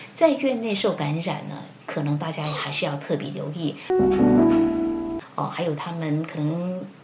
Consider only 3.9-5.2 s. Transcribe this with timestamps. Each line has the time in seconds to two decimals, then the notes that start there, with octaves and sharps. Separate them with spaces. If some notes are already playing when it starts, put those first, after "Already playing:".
Already playing: F#4
3.99 C2
4.18 B2 A3 D4
4.37 E4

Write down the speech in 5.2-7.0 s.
哦，还有他们可能